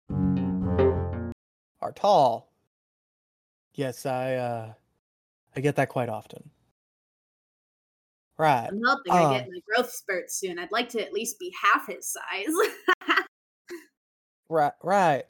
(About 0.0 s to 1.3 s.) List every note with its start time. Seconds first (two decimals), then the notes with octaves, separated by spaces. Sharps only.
0.10 F#2 C#3
0.23 C#3
0.36 C3
0.49 F#2
0.62 F2 G#2
0.78 C3
0.95 C3
1.13 A#2